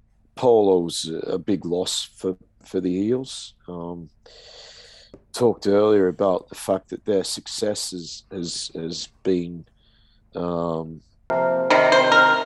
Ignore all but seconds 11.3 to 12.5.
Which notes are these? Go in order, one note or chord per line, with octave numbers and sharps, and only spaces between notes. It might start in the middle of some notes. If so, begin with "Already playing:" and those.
Already playing: C3 F3 A#3
C3 D#3
C5
A#4